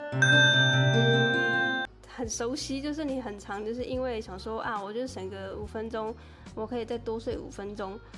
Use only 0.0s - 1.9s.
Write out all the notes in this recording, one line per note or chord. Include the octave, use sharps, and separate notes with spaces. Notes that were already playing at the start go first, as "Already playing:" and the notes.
Already playing: D4
C3
G6
D4
C3
C3
A#3
C4
F4
C4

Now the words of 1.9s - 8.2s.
很熟悉，就是你很长就是因为想说啊，我就省个五分钟，我可以再多睡五分钟。